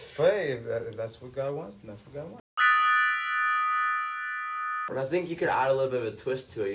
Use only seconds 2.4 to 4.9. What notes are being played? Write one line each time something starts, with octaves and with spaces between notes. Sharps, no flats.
D#6 E6 F#6 A6 B6 D7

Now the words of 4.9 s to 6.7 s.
But I think you could add a little bit of a twist to it.